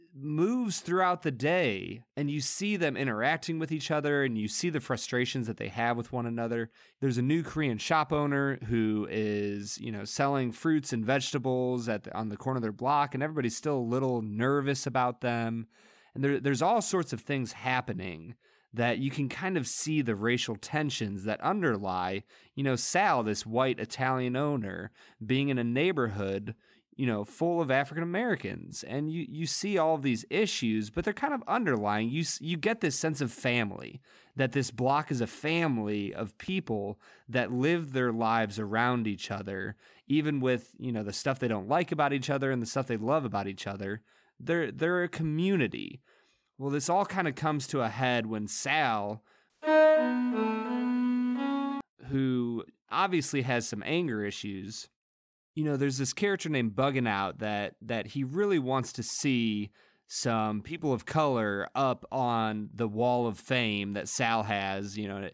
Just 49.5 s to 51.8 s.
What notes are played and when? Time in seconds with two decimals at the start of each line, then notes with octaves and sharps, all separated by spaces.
49.64 D#4
49.99 B3
50.33 A3
50.67 B3
51.37 C#4